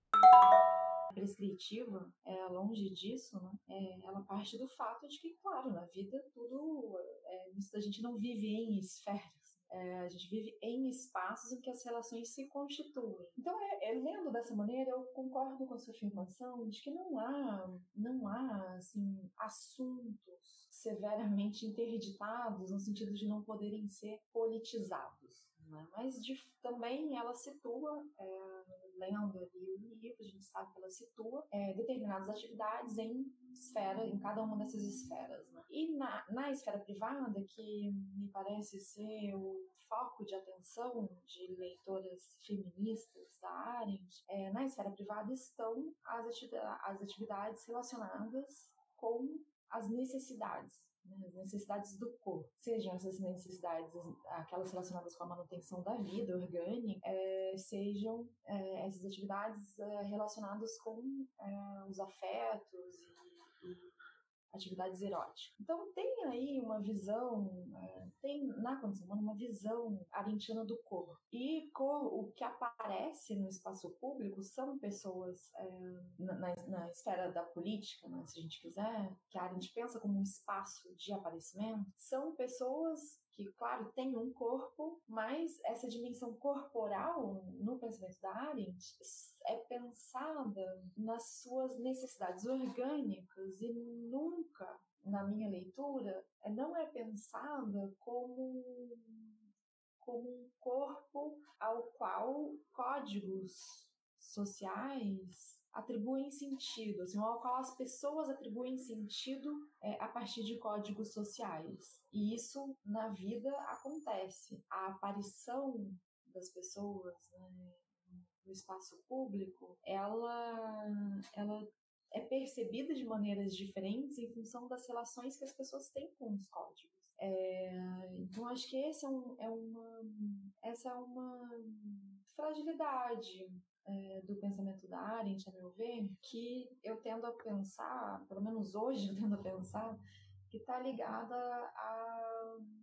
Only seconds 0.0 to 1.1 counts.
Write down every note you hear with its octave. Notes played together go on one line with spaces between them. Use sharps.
E6
F#5
B5
D6
E5